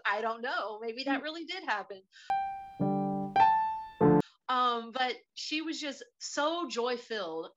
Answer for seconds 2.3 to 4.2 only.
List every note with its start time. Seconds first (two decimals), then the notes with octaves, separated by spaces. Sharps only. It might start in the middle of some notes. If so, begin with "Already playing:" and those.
Already playing: G5
2.79 D3 G3
3.36 G5
3.40 A5
4.01 D3 F3 A3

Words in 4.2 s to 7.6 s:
Um, but she was just so joy filled.